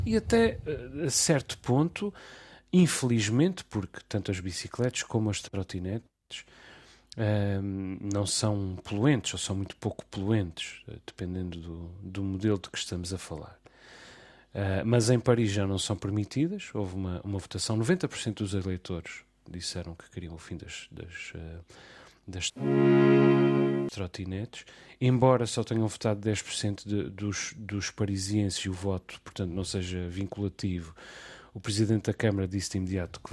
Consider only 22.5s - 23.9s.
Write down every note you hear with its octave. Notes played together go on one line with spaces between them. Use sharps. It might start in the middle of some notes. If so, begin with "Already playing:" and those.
C#3 G#3 F4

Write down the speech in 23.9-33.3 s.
trotinetes, embora só tenham votado 10% de, dos, dos parisienses e o voto, portanto, não seja vinculativo o Presidente da Câmara disse de imediato que